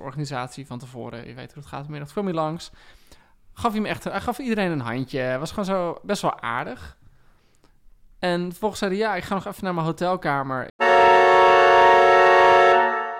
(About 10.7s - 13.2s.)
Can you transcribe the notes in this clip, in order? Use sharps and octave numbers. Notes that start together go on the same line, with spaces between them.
A#3 F#4 A4 C#5 A5 A#5